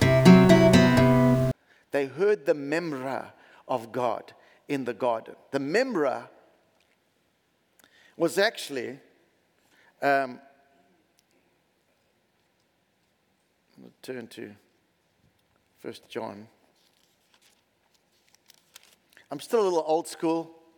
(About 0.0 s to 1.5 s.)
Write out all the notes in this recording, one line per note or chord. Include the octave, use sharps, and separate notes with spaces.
C3 E4
F#3 C4
C3 E4
B3 C4
C3